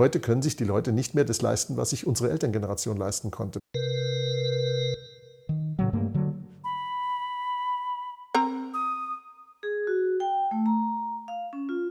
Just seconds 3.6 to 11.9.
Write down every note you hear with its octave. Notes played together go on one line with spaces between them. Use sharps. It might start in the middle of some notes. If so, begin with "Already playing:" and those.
C3 A#4 B4
D#3
A2 C#3 F#3
G2 A3 A#3
D3 F#3
B5
C4 A#4 A#5
D#6
G#4
F#4
G5
A3
A#5
F5
C#4
F4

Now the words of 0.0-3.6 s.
Heute können sich die Leute nicht mehr das leisten, was sich unsere Elterngeneration leisten konnte,